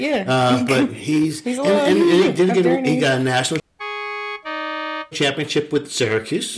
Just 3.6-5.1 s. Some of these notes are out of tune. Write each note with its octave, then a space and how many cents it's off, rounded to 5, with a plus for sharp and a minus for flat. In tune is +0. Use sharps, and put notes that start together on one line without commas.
G#4 +0 C#6 +0
D#4 -5 D5 -20